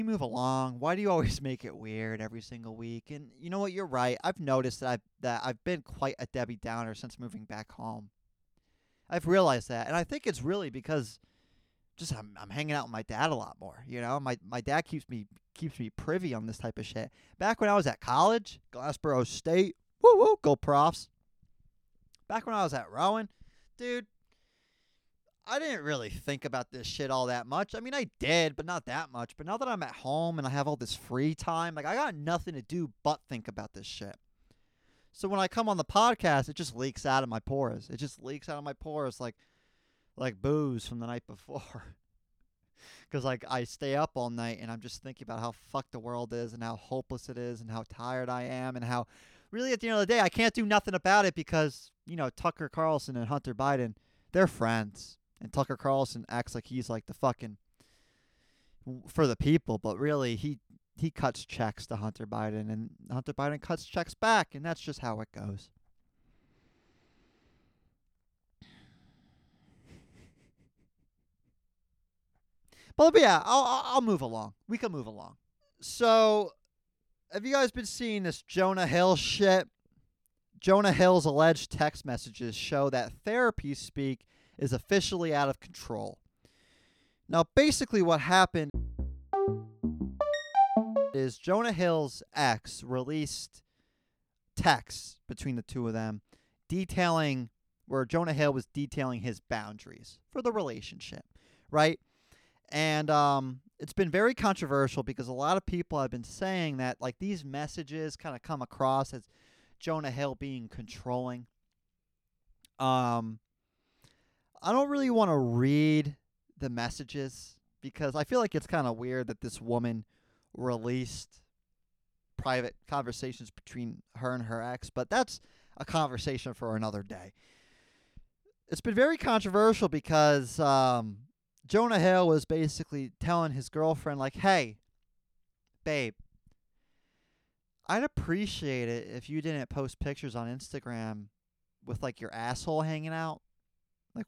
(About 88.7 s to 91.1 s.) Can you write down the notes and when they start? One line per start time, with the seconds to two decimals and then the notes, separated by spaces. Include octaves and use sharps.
88.74 A#1
88.99 C2
89.33 G4
89.48 A2
89.83 D#2
90.00 C2
90.21 D5
90.33 A#6
90.55 G5
90.77 A3
90.96 C#5